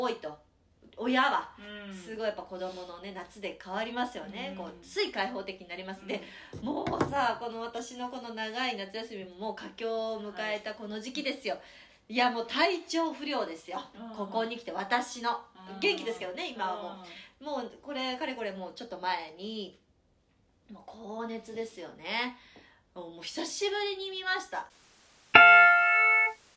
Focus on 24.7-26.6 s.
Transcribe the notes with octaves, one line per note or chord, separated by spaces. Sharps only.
A4 F5